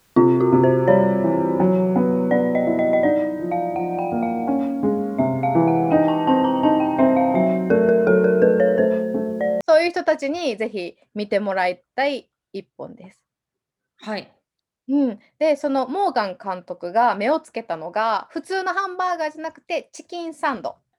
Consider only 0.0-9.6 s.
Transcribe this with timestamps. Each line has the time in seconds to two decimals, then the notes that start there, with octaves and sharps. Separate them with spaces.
0.16 C3 F4
0.40 F#4
0.52 C3
0.64 C5
0.88 G3 C#5
1.24 E3
1.60 F#3
1.96 B3
2.31 B3 D5
2.55 D#5
2.67 E4
2.79 D#5
2.93 D#5
3.03 D#4 D5
3.40 F3
3.51 F5
3.75 F3 F#5
3.99 G5
4.12 A#3
4.23 F5
4.47 C#4
4.83 G#3
5.19 C3 E5
5.43 F5
5.55 E3
5.68 F#5
5.91 D#4 G5
6.08 A5
6.27 C4 A5
6.44 A#5
6.63 D#4 A5
6.80 G5
6.98 C4 E5
7.16 F5
7.34 F#3 E5
7.70 A3 A#4
7.89 A#4
8.07 F#3 A4
8.24 A#4
8.42 A3 B4
8.60 C#5
8.78 A3 C5
9.14 A3
9.41 D5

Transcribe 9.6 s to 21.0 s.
そういう人たちにぜひ見てもらいたい一本です。はい。うん、で、そのモーガン監督が目をつけたのが普通のハンバーガーじゃなくてチキンサンド。